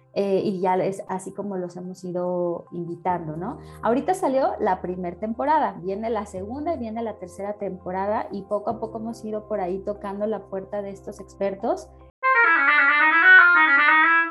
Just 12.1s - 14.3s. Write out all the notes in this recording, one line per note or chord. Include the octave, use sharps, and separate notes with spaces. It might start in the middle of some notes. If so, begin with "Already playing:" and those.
C5
A#4
E4
C#4
D4
C#4
D4
D#4
E4
F#4
F4
D#4
C#4
D4
D#4
E4